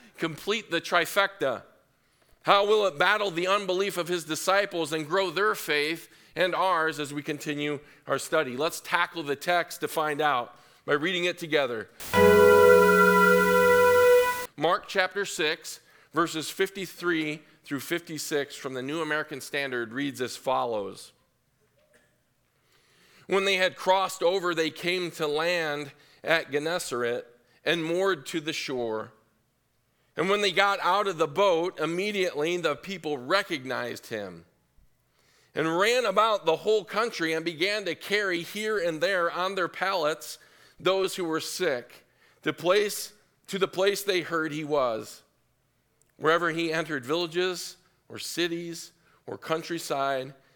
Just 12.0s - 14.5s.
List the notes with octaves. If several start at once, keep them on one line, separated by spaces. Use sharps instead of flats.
F#2 G#3 B4 F6